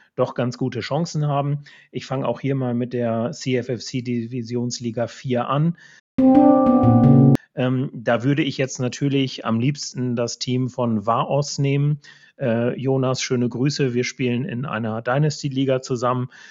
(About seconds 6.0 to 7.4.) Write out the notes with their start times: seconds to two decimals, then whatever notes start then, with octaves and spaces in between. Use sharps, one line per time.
6.18 C4
6.35 D4
6.66 B3
6.83 A#2
7.04 C#3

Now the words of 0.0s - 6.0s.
doch ganz gute Chancen haben. Ich fange auch hier mal mit der CFFC Divisionsliga 4 an.